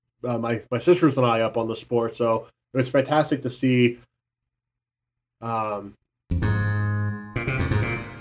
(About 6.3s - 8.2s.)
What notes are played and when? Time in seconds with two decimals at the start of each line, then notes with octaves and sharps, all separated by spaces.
6.31 F2
6.42 G#2
7.36 A#2
7.47 C3
7.59 F2
7.71 G#2
7.82 A#2